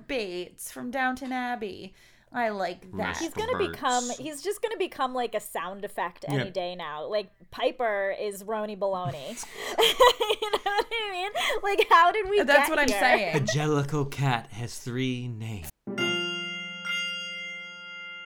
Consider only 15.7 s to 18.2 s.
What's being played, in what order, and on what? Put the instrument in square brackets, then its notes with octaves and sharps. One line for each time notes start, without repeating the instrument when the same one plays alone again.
[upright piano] G3
[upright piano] F3 [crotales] F6 C7 F7
[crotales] F6 C7 F7